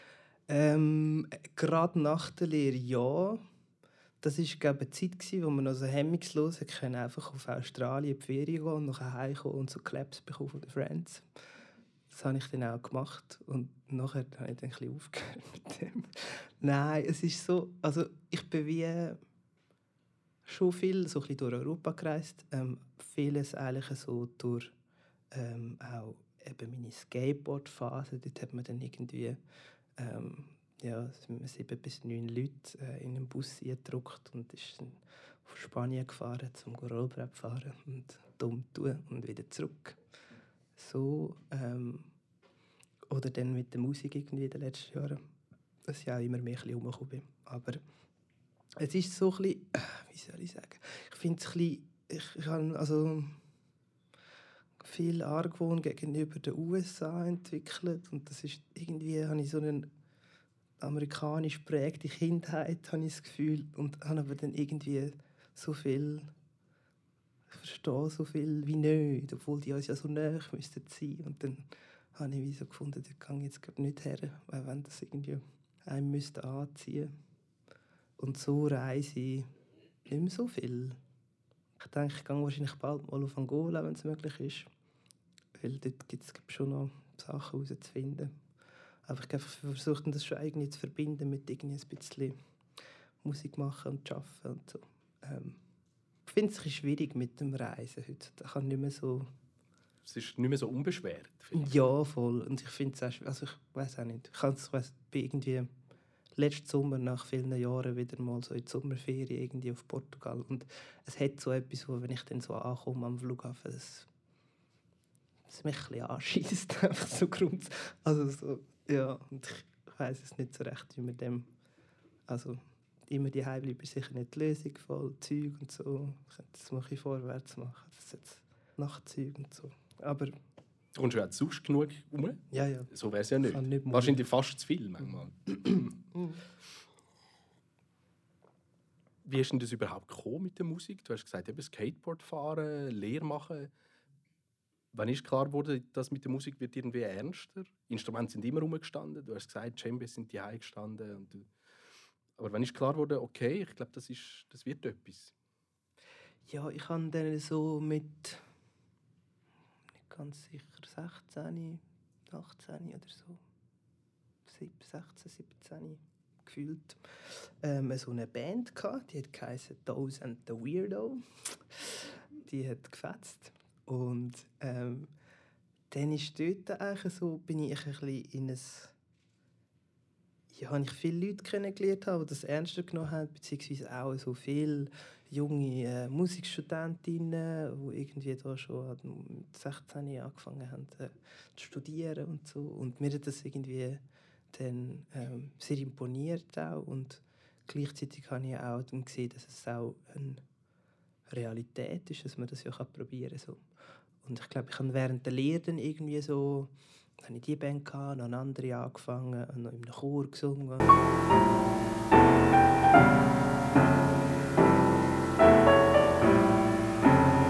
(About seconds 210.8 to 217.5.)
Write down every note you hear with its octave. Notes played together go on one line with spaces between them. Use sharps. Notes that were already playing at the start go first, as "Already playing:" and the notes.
Already playing: F1 F2 E3 A3
C#6
A#1 A2 G3 A#5
F1 E2 E3 A3 A5
G5
G5
E1 E2 C#3 G3 F5
G1 F2 C#3
F1 F2 E3 G3
F1 E2 E3 A3 E5
C#5
D5
A#1 A2 G3
F1 F2 C#3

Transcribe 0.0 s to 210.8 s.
Ähm, Gerade nach der Lehre ja. Das war eine Zeit, gewesen, wo man noch so hemmungslos können, einfach auf Australien die Ferien gehen und nachher heimkommen und so Claps bekommen von den Friends. Das habe ich dann auch gemacht und nachher habe ich dann ein bisschen aufgehört mit dem. Nein, es ist so, also ich bin wie schon viel so ein bisschen durch Europa gereist, ähm, vieles eigentlich so durch ähm, auch eben meine Skateboard-Phase, dort hat man dann irgendwie ähm, ja, sieben bis neun Leute äh, in einen Bus gedruckt und ist dann auf Spanien gefahren, zum Rollbrett fahren und dumm tun und wieder zurück. So, ähm, oder dann mit der Musik irgendwie in den letzten Jahren, dass ich auch immer mehr ein bin. Aber es ist so ein bisschen, wie soll ich sagen, ich finde es ein bisschen, ich, ich habe, also viel Argwohn gegenüber den USA entwickelt und das ist irgendwie habe ich so eine amerikanisch prägte Kindheit habe ich das Gefühl und habe aber dann irgendwie so viel ich verstehe so viel wie nicht, obwohl die uns ja so nah müssten sein und dann habe ich wie so gefunden, ich jetzt nicht her, weil wenn das irgendwie einem müsste anziehen und so reise ich nicht mehr so viel. Ich denke, ich gehe wahrscheinlich bald mal auf Angola, wenn es möglich ist. Weil dort gibt es schon noch Sachen herauszufinden. Aber ich versuche das schon irgendwie zu verbinden mit irgendwie ein bisschen Musik machen und arbeiten und so. Ähm, ich finde es schwierig mit dem Reisen heute. Da kann nicht mehr so... Es ist nicht mehr so unbeschwert. Ja, voll. Und ich finde es auch Also ich weiß auch nicht. Ich, ich weiss, bin irgendwie letzten Sommer nach vielen Jahren wieder mal so in die Sommerferien irgendwie auf Portugal. Und es hat so etwas, wo, wenn ich dann so ankomme am Flughafen, das, das mich ein bisschen anschießt. Einfach so Grund. Also so, ja, und ich weiß es nicht so recht, wie man dem... Also immer die bleiben ist sicher nicht die Lösung, voll Zeug und so. Ich könnte das mal ein vorwärts machen. Das ist jetzt Nachtzeug und so. Aber Du kommst ja auch sonst genug rum. Ja, ja. So wäre es ja nicht. nicht Wahrscheinlich fast zu viel manchmal. Wie ist denn das überhaupt gekommen mit der Musik? Du hast gesagt, eben Skateboard fahren, Lehre machen. Wann ist klar geworden, dass mit der Musik wird irgendwie ernster? Instrumente sind immer rumgestanden. Du hast gesagt, Cembes sind die gestanden. Und. Aber wann ist klar geworden, okay, ich glaube, das, das wird etwas? Ja, ich habe dann so mit nicht ganz sicher 16, 18 oder so, 16, 17 gefühlt, ähm, so eine Band gehabt, die hat geheißen Those and the Weirdo. Die hat gefetzt und ähm, dann ist dort eigentlich so, bin ich ein bisschen in ein ja, habe ich viele Leute kennengelernt, die das ernster genommen haben, beziehungsweise auch so viele junge äh, Musikstudentinnen, die irgendwie da schon mit 16 Jahren angefangen haben äh, zu studieren und so. Und mir hat das irgendwie dann ähm, sehr imponiert auch und gleichzeitig habe ich auch dann gesehen, dass es auch eine Realität ist, dass man das ja probieren kann. So. Und ich glaube, ich habe während der Lehre irgendwie so habe ich die Band gehabt, noch eine andere angefangen, und noch in einem Chor gesungen